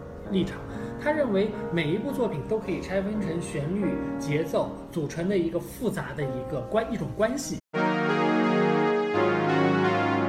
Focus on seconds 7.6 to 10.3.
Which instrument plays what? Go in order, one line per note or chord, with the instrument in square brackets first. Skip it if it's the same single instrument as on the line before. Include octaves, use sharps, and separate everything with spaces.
[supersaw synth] D#3 F#3 A#3 D#4 A#4
G#4
G#4
G#2 D#3 F#3 C#4 F4
F#4
F4